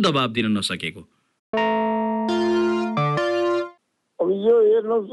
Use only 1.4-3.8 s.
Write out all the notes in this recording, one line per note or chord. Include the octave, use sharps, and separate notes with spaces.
A3 A#5
F4
D3 D6
F4 D5